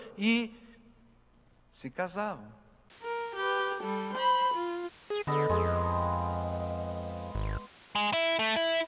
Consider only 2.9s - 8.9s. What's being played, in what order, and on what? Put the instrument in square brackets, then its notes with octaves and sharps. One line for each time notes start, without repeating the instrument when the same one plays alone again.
[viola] A#4
G4 B4
G3 A4
C5 B5
F4
[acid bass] G#4
[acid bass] D3 [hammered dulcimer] B3 A4 D#5
[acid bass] F2 [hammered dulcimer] G#3
[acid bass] G#1
[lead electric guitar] G#3
E4
A3
E4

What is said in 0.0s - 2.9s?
e se casavam.